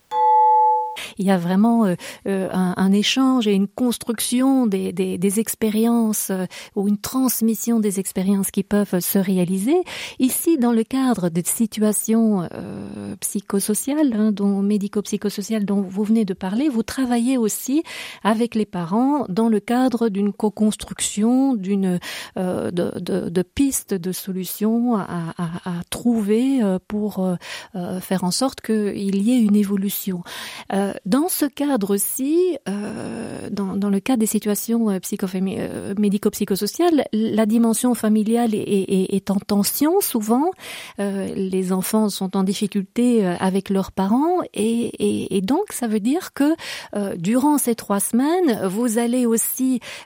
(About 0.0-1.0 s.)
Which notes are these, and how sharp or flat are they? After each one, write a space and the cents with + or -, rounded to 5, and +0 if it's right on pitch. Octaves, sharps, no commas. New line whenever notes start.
B4 +0 A5 -35 C6 +25